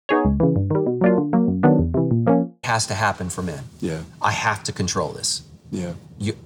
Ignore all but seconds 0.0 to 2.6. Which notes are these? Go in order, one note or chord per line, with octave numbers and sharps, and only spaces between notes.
B3 D#4 G#4 C#5
C#2
C#3 E3
G2
D#3 G3
B2
F#3 A#3 D4 F4
D3
F#3 A#3
F#2
D#3 F#3 B3 D4
E2
C3 E3
A#2
F3 A#3 C#4